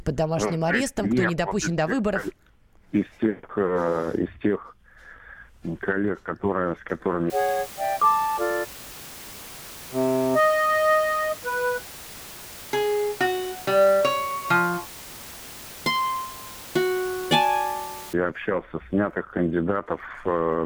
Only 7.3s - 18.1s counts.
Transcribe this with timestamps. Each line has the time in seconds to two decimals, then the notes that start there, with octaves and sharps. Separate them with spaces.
7.32 G#4 C#5 F#5
7.79 D5 E5 G5
8.01 A5 D6
8.38 F4 A4 D5
9.92 C3
10.35 D#5
11.45 B4
12.73 G#4
13.21 F#4
13.67 G3
14.05 C#5
14.50 F3
15.86 C6
16.75 F#4
17.31 D5 G#5 A5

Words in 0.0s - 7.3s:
под домашним ну, арестом, кто не допущен до выборов? Из тех, э, из тех коллег, которые, с которыми